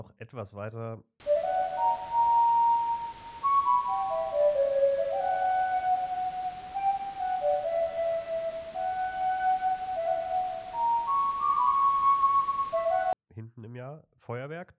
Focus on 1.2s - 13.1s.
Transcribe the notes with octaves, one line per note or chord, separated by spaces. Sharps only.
D5
E5
F#5
A#5
A#5
C#6
B5
G5
E5
D5
C#5
C#5
E5
G5
F#5
G5
F#5
D5
E5
E5
F#5
E5
F#5
A#5
C#6
D6
C#6
B5
C#6
E5
F#5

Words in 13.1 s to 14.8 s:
hinten im Jahr. Feuerwerk,